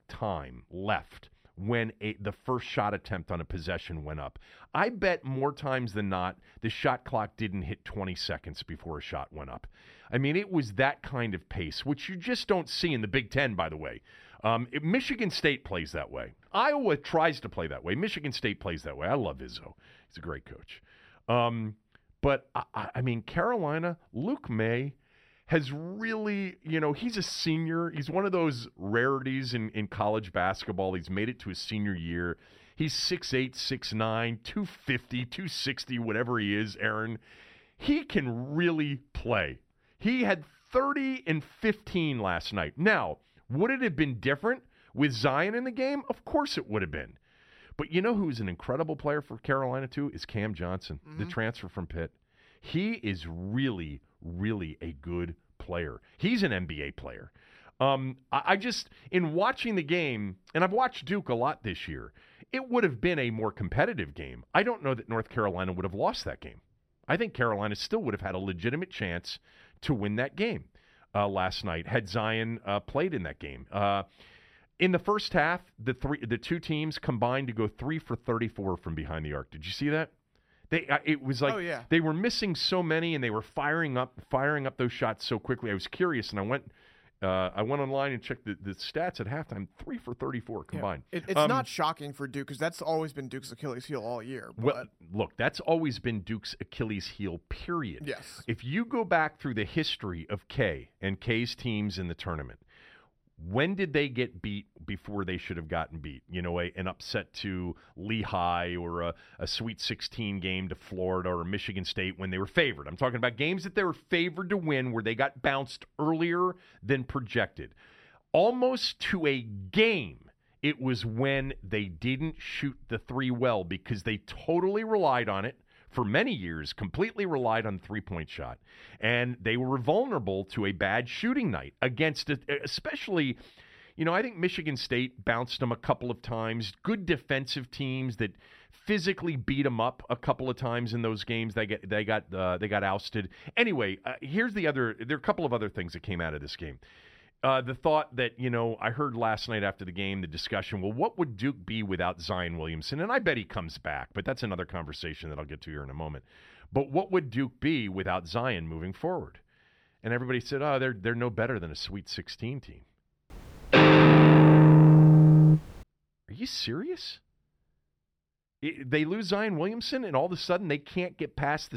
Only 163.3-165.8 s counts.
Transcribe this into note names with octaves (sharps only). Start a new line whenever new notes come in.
D#3 G#3 D#4 G4 A4 C5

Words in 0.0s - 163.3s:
time left when a, the first shot attempt on a possession went up. I bet more times than not the shot clock didn't hit 20 seconds before a shot went up. I mean, it was that kind of pace, which you just don't see in the Big Ten, by the way. Um, it- Michigan State plays that way. Iowa tries to play that way. Michigan State plays that way. I love Izzo. He's a great coach. Um, but I, I I mean, Carolina, Luke Maye has really, you know, he's a senior. He's one of those rarities in, in college basketball. He's made it to his senior year. He's 6'8, 6'9, 250, 260, whatever he is, Aaron. He can really play. He had 30 and 15 last night. Now, would it have been different with Zion in the game? Of course it would have been. But you know who's an incredible player for Carolina too is Cam Johnson, the mm-hmm. transfer from Pitt. He is really, really a good player. He's an NBA player. Um, I, just in watching the game, and I've watched Duke a lot this year. It would have been a more competitive game. I don't know that North Carolina would have lost that game. I think Carolina still would have had a legitimate chance to win that game uh, last night had Zion uh, played in that game. Uh, in the first half, the three, the two teams combined to go three for thirty-four from behind the arc. Did you see that? They, uh, it was like Oh, yeah. they were missing so many, and they were firing up, firing up those shots so quickly. I was curious, and I went, uh, I went online and checked the, the stats at halftime. Three for thirty-four combined. It, it's Um, not shocking for Duke because that's always been Duke's Achilles heel all year. But Well, look, that's always been Duke's Achilles heel, period. Yes. If you go back through the history of K and K's teams in the tournament, when did they get beat before they should have gotten beat? You know, a, an upset to Lehigh or a, a Sweet 16 game to Florida or Michigan State when they were favored. I'm talking about games that they were favored to win where they got bounced earlier than projected. Almost to a game, it was when they didn't shoot the three well because they totally relied on it for many years, completely relied on three point shot. And they were vulnerable to a bad shooting night against, especially. You know, I think Michigan State bounced them a couple of times. Good defensive teams that physically beat them up a couple of times in those games. They get they got uh, they got ousted. Anyway, uh, here's the other. There are a couple of other things that came out of this game. Uh, the thought that you know I heard last night after the game, the discussion. Well, what would Duke be without Zion Williamson? And I bet he comes back, but that's another conversation that I'll get to here in a moment. But what would Duke be without Zion moving forward? And everybody said, "Oh, they're they're no better than a Sweet 16 team."